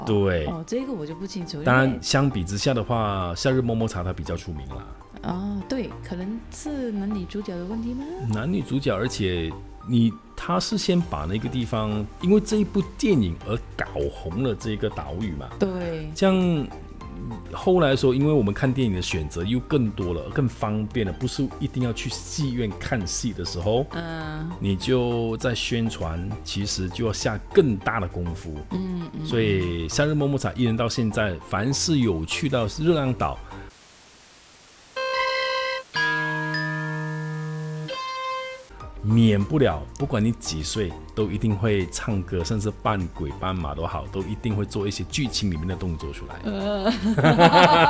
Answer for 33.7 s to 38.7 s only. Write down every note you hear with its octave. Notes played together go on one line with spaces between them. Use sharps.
C5
B5 C6
D#3 B5 G#6
A6
C5 C6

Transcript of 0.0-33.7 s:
对。哦，这个我就不清楚。当然，相比之下的话，《夏日摸摸茶》它比较出名啦。哦，对，可能是男女主角的问题吗？男女主角，而且你他是先把那个地方，因为这一部电影而搞红了这个岛屿嘛。对。像。后来说，因为我们看电影的选择又更多了，更方便了，不是一定要去戏院看戏的时候，嗯，你就在宣传，其实就要下更大的功夫，嗯，所以夏日摸摸茶一人到现在，凡是有去到热浪岛，